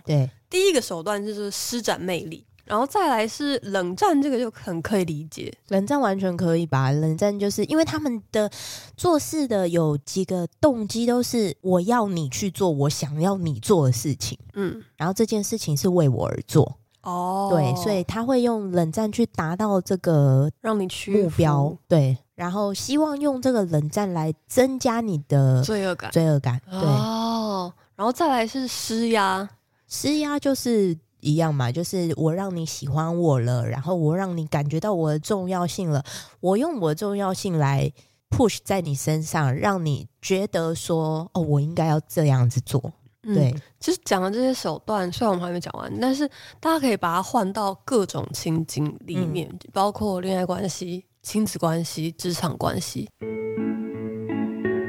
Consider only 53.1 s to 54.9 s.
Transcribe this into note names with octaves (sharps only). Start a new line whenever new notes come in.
A2 A4
A3 C#4 E4
A2
A3 C#4 E4
A2 F#4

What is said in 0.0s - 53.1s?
对，第一个手段就是施展魅力，然后再来是冷战，这个就很可以理解。冷战完全可以吧？冷战就是因为他们的做事的有几个动机都是我要你去做我想要你做的事情，嗯，然后这件事情是为我而做。哦，对，所以他会用冷战去达到这个让你去目标，对，然后希望用这个冷战来增加你的罪恶感，罪恶感，对，哦，然后再来是施压，施压就是一样嘛，就是我让你喜欢我了，然后我让你感觉到我的重要性了，我用我的重要性来 push 在你身上，让你觉得说，哦，我应该要这样子做。对，其实讲的这些手段，虽然我们还没讲完，但是大家可以把它换到各种情景里面，嗯、包括恋爱关系、亲子关系、职场关系。